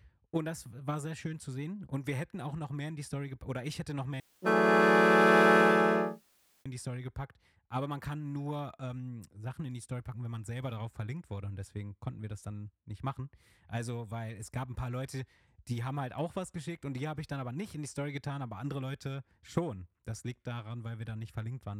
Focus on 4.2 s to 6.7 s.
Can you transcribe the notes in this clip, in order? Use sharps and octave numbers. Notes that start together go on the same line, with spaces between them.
E3 F#3 A3 G#4 D5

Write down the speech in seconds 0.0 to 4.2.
Und das war sehr schön zu sehen. Und wir hätten auch noch mehr in die Story gepackt, oder ich hätte noch mehr